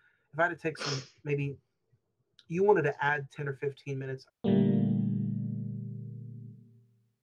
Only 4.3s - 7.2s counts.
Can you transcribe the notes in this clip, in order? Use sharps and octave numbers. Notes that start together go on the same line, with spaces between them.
A#2 D3 G3 A3 A#3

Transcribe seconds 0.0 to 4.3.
if I had to take some, maybe you wanted to add ten or fifteen minutes.